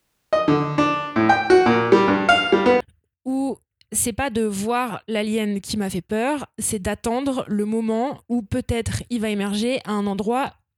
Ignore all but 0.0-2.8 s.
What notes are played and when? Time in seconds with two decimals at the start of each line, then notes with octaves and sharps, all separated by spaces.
0.33 D#5
0.48 D3
0.78 D4
1.16 A2
1.29 G5
1.50 F#4
1.66 A#2
1.92 G3
2.08 G2
2.29 F5
2.52 G3
2.66 B3